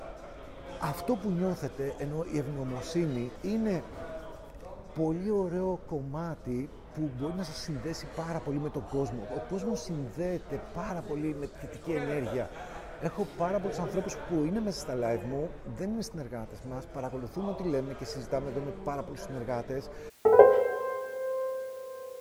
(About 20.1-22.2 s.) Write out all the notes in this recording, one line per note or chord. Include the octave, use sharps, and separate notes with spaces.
A4
B4
C5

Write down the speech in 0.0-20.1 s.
αυτό που νιώθετε, ενώ η ευγνωμοσύνη είναι πολύ ωραίο κομμάτι που μπορεί να σας συνδέσει πάρα πολύ με τον κόσμο. Ο κόσμος συνδέεται πάρα πολύ με θετική ενέργεια. Έχω πάρα πολλούς ανθρώπους που είναι μέσα στα live μου, δεν είναι συνεργάτες μας, παρακολουθούν ό,τι λέμε και συζητάμε εδώ με πάρα πολλούς συνεργάτες.